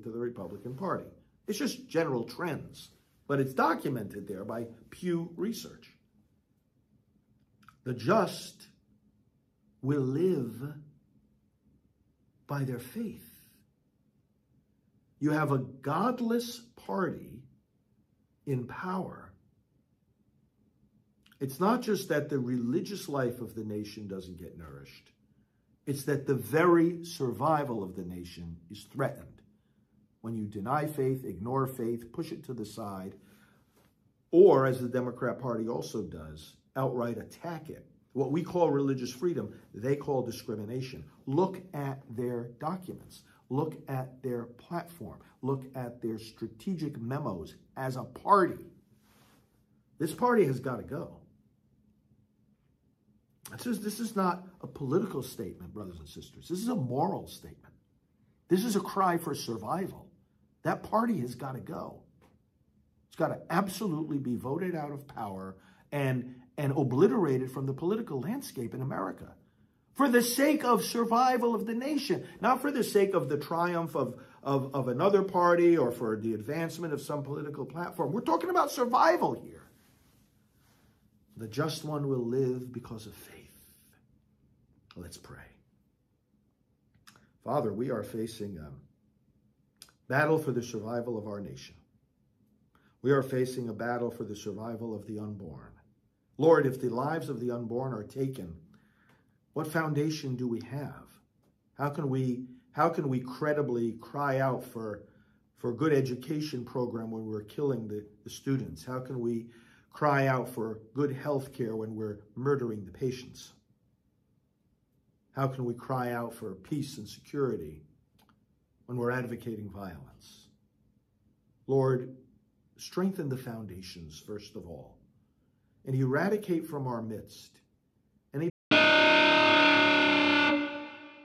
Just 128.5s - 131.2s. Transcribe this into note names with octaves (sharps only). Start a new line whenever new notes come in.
D4 D#5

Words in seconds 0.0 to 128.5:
to the Republican Party. It's just general trends, but it's documented there by Pew Research. The just will live by their faith. You have a godless party in power. It's not just that the religious life of the nation doesn't get nourished, it's that the very survival of the nation is threatened. When you deny faith, ignore faith, push it to the side, or as the Democrat Party also does, outright attack it. What we call religious freedom, they call discrimination. Look at their documents. Look at their platform. Look at their strategic memos as a party. This party has got to go. This is, this is not a political statement, brothers and sisters. This is a moral statement. This is a cry for survival. That party has got to go. It's got to absolutely be voted out of power and, and obliterated from the political landscape in America for the sake of survival of the nation, not for the sake of the triumph of, of, of another party or for the advancement of some political platform. We're talking about survival here. The just one will live because of faith. Let's pray. Father, we are facing a battle for the survival of our nation. We are facing a battle for the survival of the unborn. Lord, if the lives of the unborn are taken, what foundation do we have? How can we how can we credibly cry out for for a good education program when we're killing the, the students? How can we cry out for good health care when we're murdering the patients? How can we cry out for peace and security when we're advocating violence? Lord, strengthen the foundations, first of all, and eradicate from our midst any